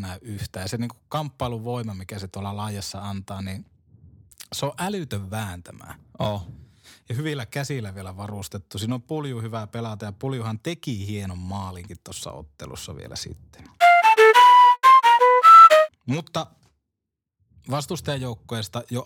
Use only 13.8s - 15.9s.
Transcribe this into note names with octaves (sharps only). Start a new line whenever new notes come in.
F5
A5
A4
B5
C6
A#5
B4
E6
D#5